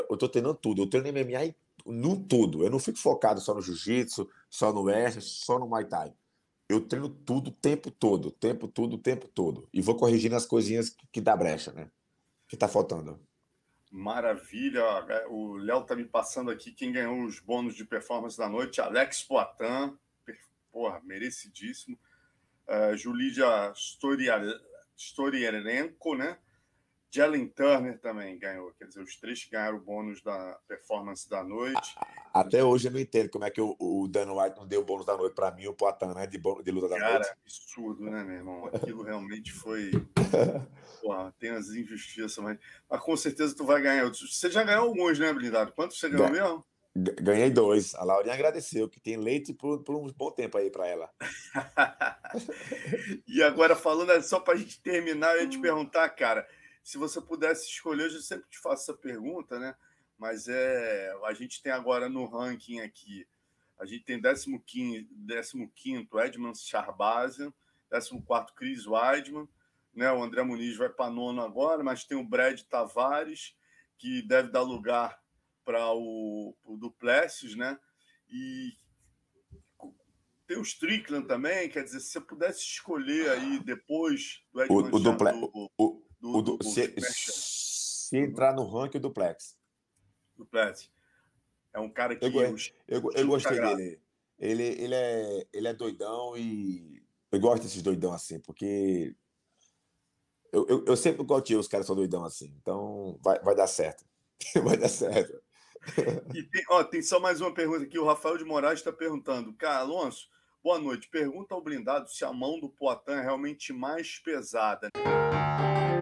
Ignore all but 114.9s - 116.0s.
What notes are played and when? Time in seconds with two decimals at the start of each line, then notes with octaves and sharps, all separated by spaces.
114.95 G#4
115.05 D2 A#4
115.32 D2
115.58 D3 G4
115.75 G4
115.85 F3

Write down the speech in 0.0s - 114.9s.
Eu tô treinando tudo. Eu treino MMA no tudo. Eu não fico focado só no jiu-jitsu, só no wrestling, só no muay thai. Eu treino tudo o tempo todo, tempo tudo, o tempo todo. E vou corrigindo as coisinhas que, que dá brecha, né? Que tá faltando. Maravilha. O Léo tá me passando aqui quem ganhou os bônus de performance da noite. Alex Poitin, porra, merecidíssimo. Uh, Julídia Storierenko, né? Jalen Turner também ganhou, quer dizer, os três ganharam o bônus da performance da noite. Até hoje eu não entendo como é que o, o Dan White não deu o bônus da noite para mim, o Poitin, né, de, de luta da Cara, noite. Cara, absurdo, né, meu irmão? Aquilo realmente foi... Porra, tem as injustiças, mas... mas com certeza tu vai ganhar. Você já ganhou alguns, né, Blindado? Quantos você ganhou mesmo? Ganhei dois. A Laurinha agradeceu, que tem leite por, por um bom tempo aí para ela. e agora, falando só para a gente terminar, eu ia te perguntar, cara se você pudesse escolher, eu sempre te faço essa pergunta, né? Mas é, a gente tem agora no ranking aqui, a gente tem 15, 15 Edmund Charbazian, 14 Chris Weidman, né? O André Muniz vai para nono agora, mas tem o Brad Tavares, que deve dar lugar para o, o Duplessis, né? E tem o Strickland também, quer dizer, se você pudesse escolher aí depois do Edmund o, o, Duple, o, do, o do, do se, se, entrar no ranking, o Duplex. Duplex. É um cara que. Eu, eu, eu, eu gostei dele. Ele, ele, é, ele é doidão e. Eu gosto desses doidão assim, porque. Eu, eu, eu sempre gosto os caras são doidão assim. Então vai, vai dar certo. vai dar certo. E tem, ó, tem só mais uma pergunta aqui. O Rafael de Moraes está perguntando. Cara, Alonso, Boa noite. Pergunta ao blindado se a mão do Poitin é realmente mais pesada.